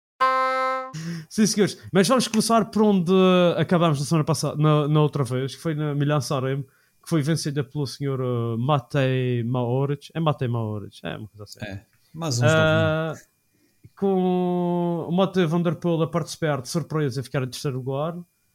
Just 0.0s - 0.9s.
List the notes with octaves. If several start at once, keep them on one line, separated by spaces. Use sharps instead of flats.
C4 C6